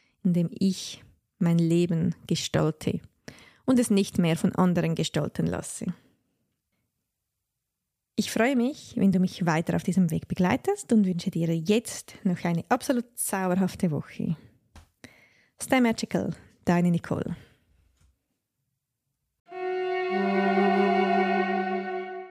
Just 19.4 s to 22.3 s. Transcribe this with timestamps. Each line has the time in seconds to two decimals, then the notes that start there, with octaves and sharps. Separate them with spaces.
19.51 F#4 F5
20.10 G3